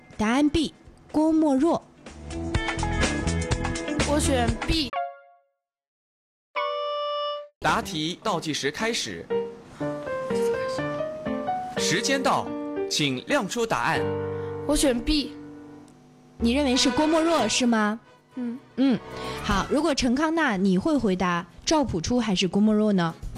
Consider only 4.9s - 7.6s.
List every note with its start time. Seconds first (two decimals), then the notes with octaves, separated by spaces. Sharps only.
4.93 C#5 F5
6.56 B4 D5 C#6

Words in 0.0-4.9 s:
答案 B 郭沫若。我选 B。